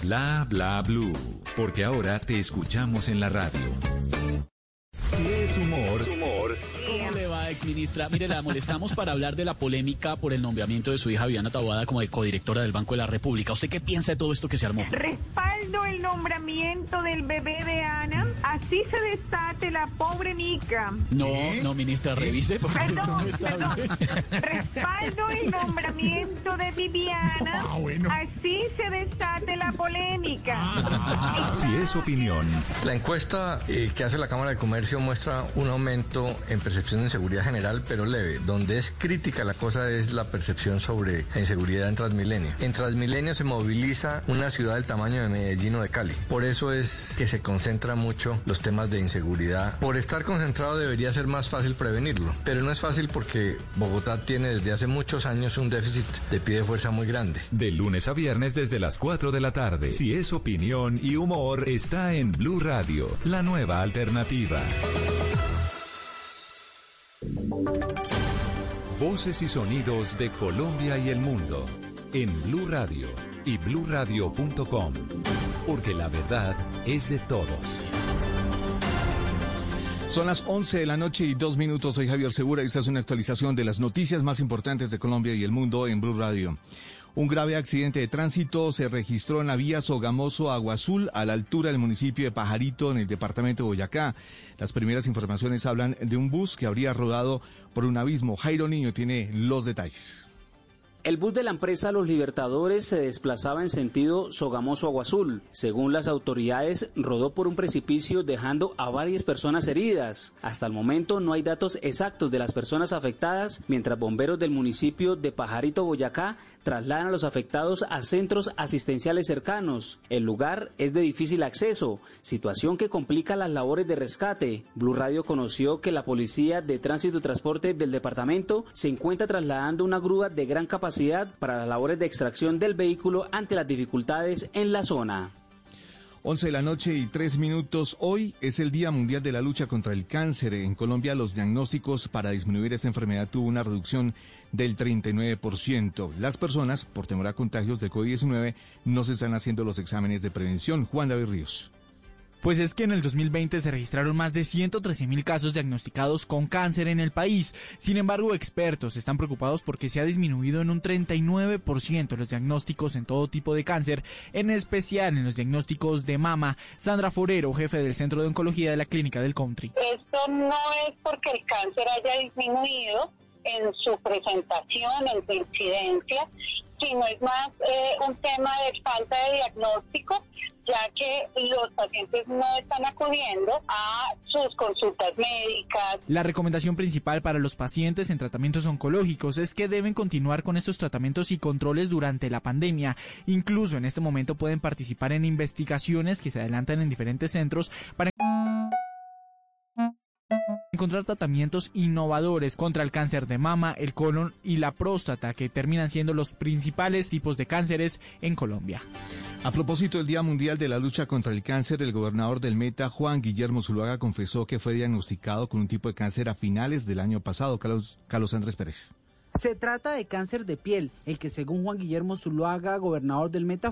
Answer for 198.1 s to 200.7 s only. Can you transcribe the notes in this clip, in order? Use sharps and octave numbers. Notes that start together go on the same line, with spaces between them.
A3 G#5
F#5
F#5
A#3
A3 E5
G#3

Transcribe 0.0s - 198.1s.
Bla bla blue. Porque ahora te escuchamos en la radio. Si es humor, ¿Cómo le va, exministra? Mire, la molestamos para hablar de la polémica por el nombramiento de su hija Viviana Taboada como de codirectora del Banco de la República. ¿Usted qué piensa de todo esto que se armó? Respaldo el nombramiento del bebé de Ana. Así se desate la pobre Mica. No, no, ministra, revise porque eso no Perdón, está perdón. bien. Respaldo el nombramiento de Viviana. Ah, bueno. Así se desate la polémica. si es opinión, La encuesta eh, que hace la Cámara de Comercio muestra un aumento en percepción de inseguridad general, pero leve. Donde es crítica la cosa es la percepción sobre la inseguridad en Transmilenio. En Transmilenio se moviliza una ciudad del tamaño de Medellín o de Cali. Por eso es que se concentran mucho los temas de inseguridad. Por estar concentrado debería ser más fácil prevenirlo, pero no es fácil porque Bogotá tiene desde hace muchos años un déficit de pie de fuerza muy grande. De lunes a viernes desde las 4 de la tarde. Si es opinión y humor, está en Blue Radio, la nueva alternativa. Voces y sonidos de Colombia y el mundo en Blue Radio y bluradio.com, porque la verdad es de todos. Son las 11 de la noche y dos minutos. Soy Javier Segura y esta es una actualización de las noticias más importantes de Colombia y el mundo en Blue Radio. Un grave accidente de tránsito se registró en la vía Sogamoso Agua Azul a la altura del municipio de Pajarito en el departamento de Boyacá. Las primeras informaciones hablan de un bus que habría rodado por un abismo. Jairo Niño tiene los detalles. El bus de la empresa Los Libertadores se desplazaba en sentido Sogamoso Azul. Según las autoridades, rodó por un precipicio dejando a varias personas heridas. Hasta el momento no hay datos exactos de las personas afectadas, mientras bomberos del municipio de Pajarito, Boyacá, trasladan a los afectados a centros asistenciales cercanos. El lugar es de difícil acceso, situación que complica las labores de rescate. Blue Radio conoció que la Policía de Tránsito y Transporte del departamento se encuentra trasladando una grúa de gran capacidad para las labores de extracción del vehículo ante las dificultades en la zona. 11 de la noche y 3 minutos. Hoy es el Día Mundial de la Lucha contra el Cáncer. En Colombia los diagnósticos para disminuir esa enfermedad tuvo una reducción del 39%. Las personas, por temor a contagios de COVID-19, no se están haciendo los exámenes de prevención. Juan David Ríos. Pues es que en el 2020 se registraron más de 113 mil casos diagnosticados con cáncer en el país. Sin embargo, expertos están preocupados porque se ha disminuido en un 39% los diagnósticos en todo tipo de cáncer, en especial en los diagnósticos de mama. Sandra Forero, jefe del Centro de Oncología de la Clínica del Country. Esto no es porque el cáncer haya disminuido en su presentación, en su incidencia, sino es más eh, un tema de falta de diagnóstico ya que los pacientes no están acudiendo a sus consultas médicas. La recomendación principal para los pacientes en tratamientos oncológicos es que deben continuar con estos tratamientos y controles durante la pandemia. Incluso en este momento pueden participar en investigaciones que se adelantan en diferentes centros para